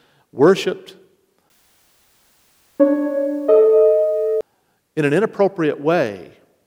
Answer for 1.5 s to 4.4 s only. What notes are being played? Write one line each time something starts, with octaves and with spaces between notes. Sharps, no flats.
D4 C#5
A4 D#5